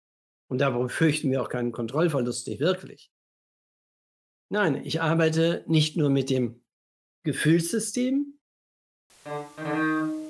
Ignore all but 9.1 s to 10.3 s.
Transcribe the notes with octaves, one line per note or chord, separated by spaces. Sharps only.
D3
D#3
D3
D#3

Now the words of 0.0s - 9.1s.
Und darum fürchten wir auch keinen Kontrollverlust, nicht wirklich. Nein, ich arbeite nicht nur mit dem Gefühlssystem